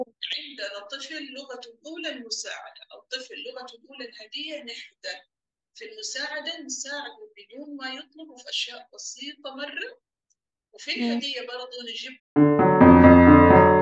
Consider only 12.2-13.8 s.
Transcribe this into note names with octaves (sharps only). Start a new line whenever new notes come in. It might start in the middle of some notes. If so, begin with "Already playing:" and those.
D3
F#3
F2
F2
D3
F#3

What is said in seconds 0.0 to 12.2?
عندنا طفل لغته الأولى المساعدة أو طفل لغته الأولى الهدية نحذر في المساعدة نساعده بدون ما يطلب في أشياء بسيطة مرة. وفي. الهدية برضو نجيب